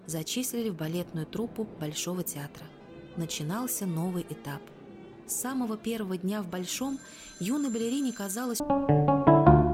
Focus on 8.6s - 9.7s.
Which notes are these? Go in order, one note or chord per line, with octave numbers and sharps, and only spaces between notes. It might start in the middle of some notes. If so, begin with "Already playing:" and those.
Already playing: D4
C#4
D3
C#4
D3 E4
D2 F4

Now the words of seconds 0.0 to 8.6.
зачислили в балетную труппу Большого театра. Начинался новый этап. С самого первого дня в Большом юной балерине казалось,